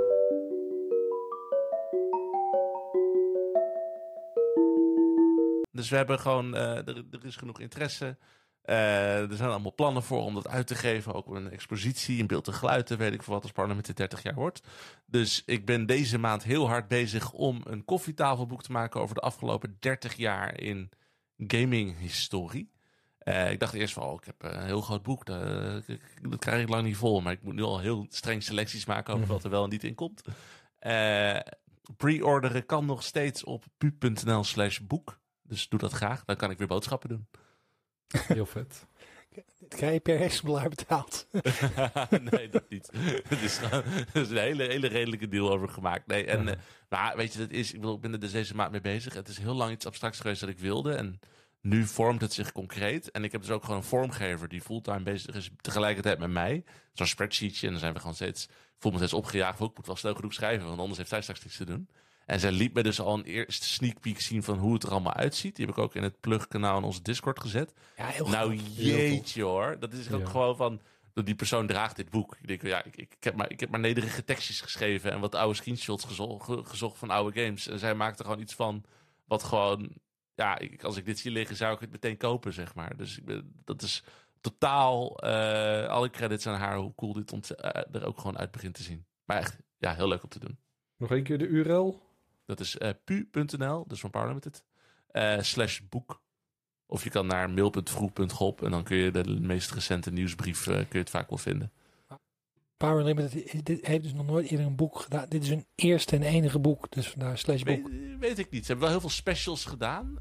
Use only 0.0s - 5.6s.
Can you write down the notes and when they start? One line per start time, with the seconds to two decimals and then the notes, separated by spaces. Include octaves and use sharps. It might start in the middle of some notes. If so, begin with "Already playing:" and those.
Already playing: G4 B4
0.10 D5
0.31 D4
0.51 F#4
0.71 F#4
0.91 A#4
1.11 B5
1.32 D6
1.52 C#5
1.72 E5
1.93 F#4
2.13 A#5
2.34 G5
2.53 C#5
2.75 A#5
2.94 F#4
3.15 F#4
3.35 C#5
3.55 E5
3.76 E5
3.96 E5
4.17 E5
4.37 A#4
4.57 E4
4.77 E4
4.97 E4
5.17 E4
5.38 A#4